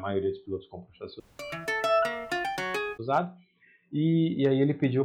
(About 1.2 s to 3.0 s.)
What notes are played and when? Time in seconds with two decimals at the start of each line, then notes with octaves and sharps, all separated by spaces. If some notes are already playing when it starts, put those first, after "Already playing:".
1.39 D5
1.52 E3
1.68 A4
1.84 E5
2.05 A#3
2.32 F4
2.45 G5
2.58 F#3
2.74 G#4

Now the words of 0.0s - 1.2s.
maioria dos pilotos compra um chassi